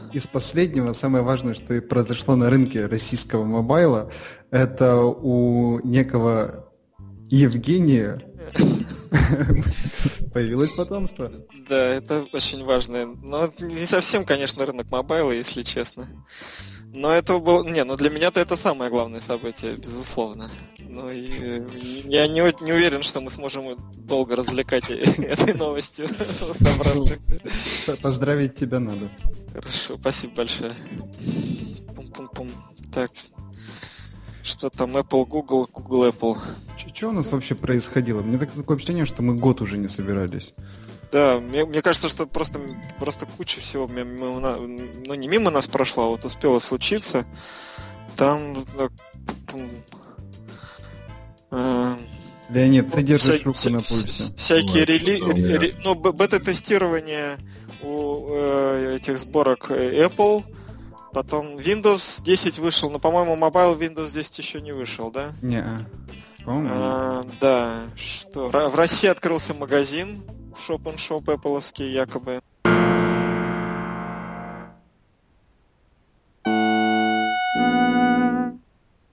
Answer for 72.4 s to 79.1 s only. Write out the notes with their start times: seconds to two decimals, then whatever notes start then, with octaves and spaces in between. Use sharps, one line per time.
72.65 B1 A#2 F3 A3 F6
76.46 A2 F#5
77.56 A#1 B3